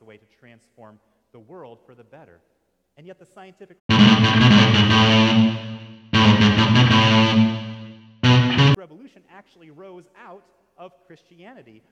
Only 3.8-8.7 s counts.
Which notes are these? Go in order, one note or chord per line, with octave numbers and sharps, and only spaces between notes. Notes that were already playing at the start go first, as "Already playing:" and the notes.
A2
G#2
A2
A2
B2
G#2
A2
G#2
A2
A2
G#2
G#2
A2
B2
A2
B2
C#3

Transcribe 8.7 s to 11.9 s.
revolution actually rose out of Christianity